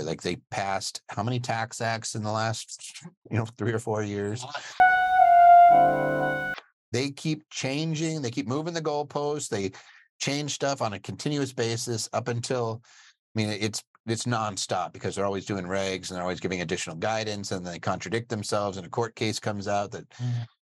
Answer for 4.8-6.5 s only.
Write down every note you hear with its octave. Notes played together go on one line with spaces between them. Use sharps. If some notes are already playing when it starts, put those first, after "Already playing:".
Already playing: F#5
F5
D3 G3 C4 E4 F#5
F#5